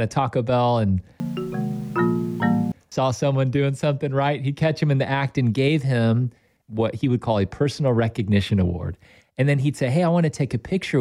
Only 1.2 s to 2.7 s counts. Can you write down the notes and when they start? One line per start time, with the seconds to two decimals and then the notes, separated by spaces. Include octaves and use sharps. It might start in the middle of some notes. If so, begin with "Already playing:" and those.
Already playing: D3 F3 A#3
1.37 F#4
1.52 C3 D#3 G#3
1.96 A#2 F3 A#3 F4
2.40 A2 E3 G3 A#3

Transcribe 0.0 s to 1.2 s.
a Taco Bell and